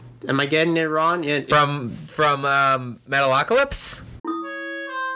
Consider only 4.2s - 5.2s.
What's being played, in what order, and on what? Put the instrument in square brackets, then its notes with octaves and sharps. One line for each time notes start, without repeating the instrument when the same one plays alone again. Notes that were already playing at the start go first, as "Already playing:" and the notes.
[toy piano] E4 D#6
[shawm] C#5
C5